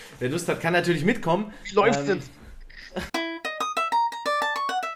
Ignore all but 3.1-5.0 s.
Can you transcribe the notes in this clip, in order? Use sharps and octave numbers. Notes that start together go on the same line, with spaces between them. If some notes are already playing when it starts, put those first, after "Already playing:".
E4
D#5
D#6
E5
A#5
A#5
D5
A5
C#6
F#5
E5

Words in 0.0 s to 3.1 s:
Wer Lust hat, kann natürlich mitkommen. Wie läuft ähm,